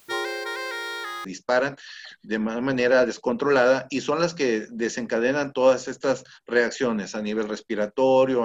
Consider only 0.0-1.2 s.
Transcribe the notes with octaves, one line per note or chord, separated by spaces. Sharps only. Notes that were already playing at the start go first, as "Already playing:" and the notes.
F4 G#4 A#4 C#5 G5 C6
C5
A#4
C5
A#4
G#4